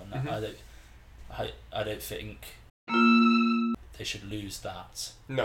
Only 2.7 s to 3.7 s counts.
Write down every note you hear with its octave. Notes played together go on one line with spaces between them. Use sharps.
A#3 F4 E6